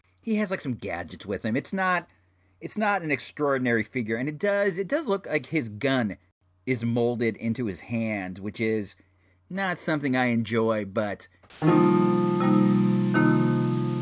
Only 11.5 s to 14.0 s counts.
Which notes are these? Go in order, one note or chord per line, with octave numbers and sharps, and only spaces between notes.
D#3
C3 F3 G3 A#3 D#4
C3 G3 A#3 D#4
C3 D#3 F3 A#3 D#4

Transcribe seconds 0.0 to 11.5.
he has like some gadgets with him. It's not it's not an extraordinary figure and it does it does look like his gun is molded into his hand which is not something i enjoy but